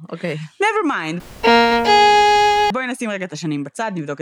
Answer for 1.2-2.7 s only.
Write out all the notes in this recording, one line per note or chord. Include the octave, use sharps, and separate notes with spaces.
A#3
G#4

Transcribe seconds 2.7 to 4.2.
בואי נשים רגע את השנים בצד, נבדוק